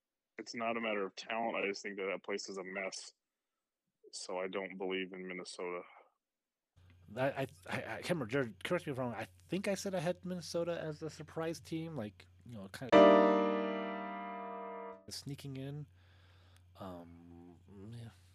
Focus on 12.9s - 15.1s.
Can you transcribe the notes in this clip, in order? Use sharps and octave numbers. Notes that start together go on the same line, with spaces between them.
G3 A#3 D4 D#4 D5 E5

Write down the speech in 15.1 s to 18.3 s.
of sneaking in. Um, yeah.